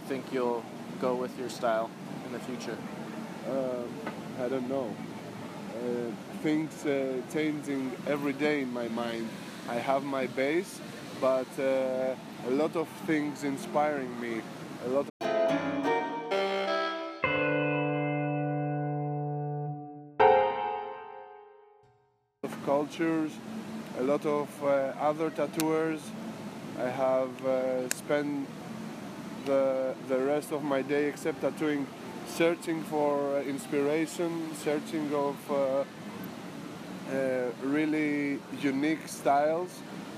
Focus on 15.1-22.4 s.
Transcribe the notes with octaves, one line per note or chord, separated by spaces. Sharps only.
G#3 A3 C4 E4 F4
G2 E3 G#3 C#4 D4
A#3 D#4 F4 F#4 A#4
G3
E4
D3 B4 C5
G#4 A4 C5 F#5 G5 A#5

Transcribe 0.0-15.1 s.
think you'll go with your style in the future? I don't know. Uh, things uh, changing every day in my mind. I have my base, but uh, a lot of things inspiring me. A lot